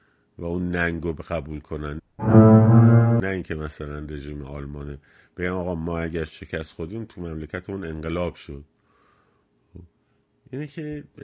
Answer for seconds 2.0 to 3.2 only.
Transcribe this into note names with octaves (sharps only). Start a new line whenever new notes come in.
A2
A#2